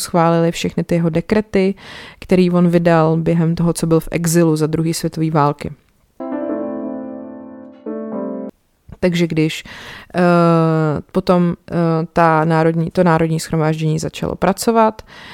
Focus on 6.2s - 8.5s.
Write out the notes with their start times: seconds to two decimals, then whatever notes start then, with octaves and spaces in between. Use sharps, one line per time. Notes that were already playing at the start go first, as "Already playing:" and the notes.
Already playing: C4 E4
6.32 D4
6.41 E4
6.49 A3 D4
6.58 C4 E4
6.83 C4 E4
7.86 A3 D4
8.12 G3 C4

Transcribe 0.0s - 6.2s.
schválili všechny ty jeho dekrety, který on vydal během toho, co byl v exilu za druhé světové války.